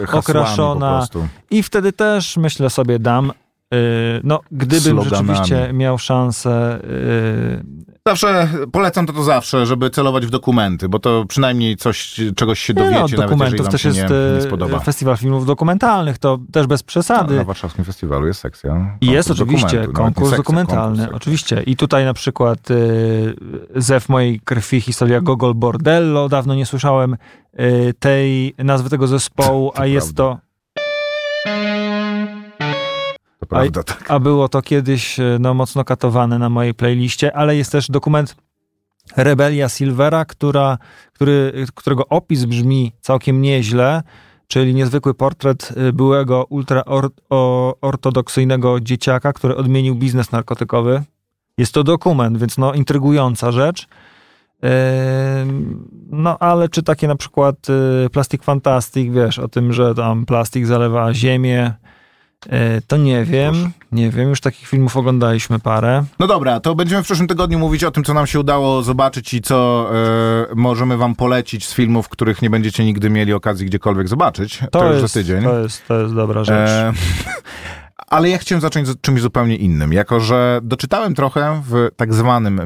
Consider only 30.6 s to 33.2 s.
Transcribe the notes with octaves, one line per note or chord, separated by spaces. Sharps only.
D5
G#3
D3
C#5